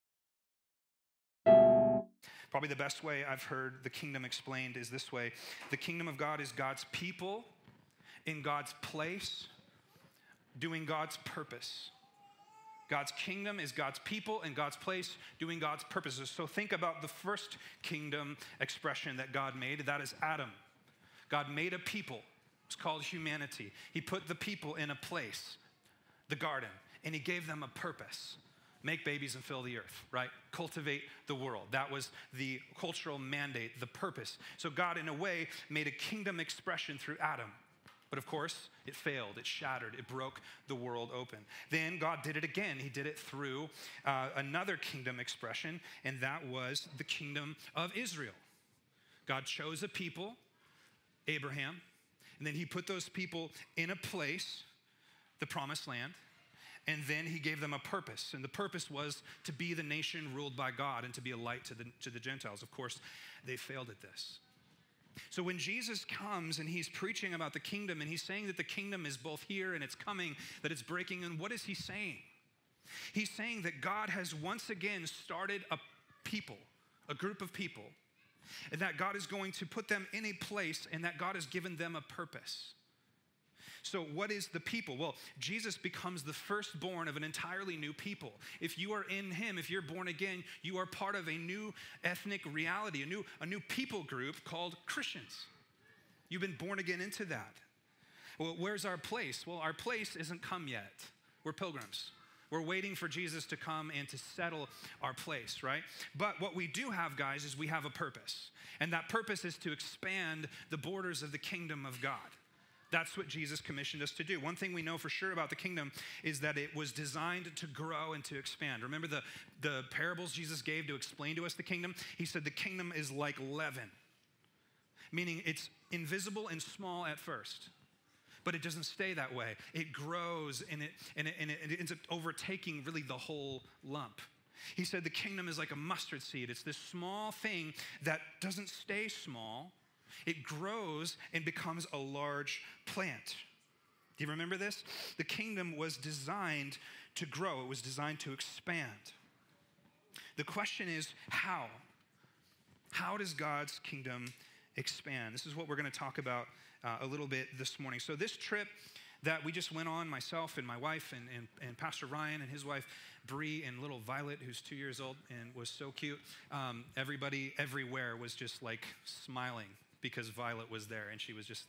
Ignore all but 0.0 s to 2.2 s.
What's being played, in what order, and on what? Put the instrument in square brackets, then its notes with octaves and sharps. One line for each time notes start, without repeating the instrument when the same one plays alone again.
[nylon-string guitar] D2 B2 G3 G#3 F4 E5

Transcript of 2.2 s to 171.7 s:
Probably the best way I've heard the kingdom explained is this way The kingdom of God is God's people in God's place, doing God's purpose. God's kingdom is God's people and God's place doing God's purposes. So think about the first kingdom expression that God made that is Adam. God made a people it's called humanity. He put the people in a place, the garden, and he gave them a purpose make babies and fill the earth, right? Cultivate the world. That was the cultural mandate, the purpose. So God, in a way, made a kingdom expression through Adam. But of course, it failed, it shattered, it broke the world open. Then God did it again. He did it through uh, another kingdom expression, and that was the kingdom of Israel. God chose a people, Abraham, and then he put those people in a place, the promised land, and then he gave them a purpose. And the purpose was to be the nation ruled by God and to be a light to the, to the Gentiles. Of course, they failed at this. So when Jesus comes and he's preaching about the kingdom and he's saying that the kingdom is both here and it's coming, that it's breaking, and what is he saying? He's saying that God has once again started a people, a group of people and that God is going to put them in a place and that God has given them a purpose. So, what is the people? Well, Jesus becomes the firstborn of an entirely new people. If you are in Him, if you're born again, you are part of a new ethnic reality, a new, a new people group called Christians. You've been born again into that. Well, where's our place? Well, our place isn't come yet. We're pilgrims. We're waiting for Jesus to come and to settle our place, right? But what we do have, guys, is we have a purpose. And that purpose is to expand the borders of the kingdom of God. That's what Jesus commissioned us to do. One thing we know for sure about the kingdom is that it was designed to grow and to expand. Remember the, the parables Jesus gave to explain to us the kingdom? He said the kingdom is like leaven, meaning it's invisible and small at first but it doesn't stay that way. It grows and it, and it, and it, it ends up overtaking really the whole lump. He said the kingdom is like a mustard seed. It's this small thing that doesn't stay small, it grows and becomes a large plant. Do you remember this? The kingdom was designed to grow, it was designed to expand. The question is how? How does God's kingdom expand? This is what we're going to talk about uh, a little bit this morning. So, this trip that we just went on, myself and my wife, and, and, and Pastor Ryan and his wife, Bree, and little Violet, who's two years old and was so cute. Um, everybody everywhere was just like smiling because Violet was there and she was just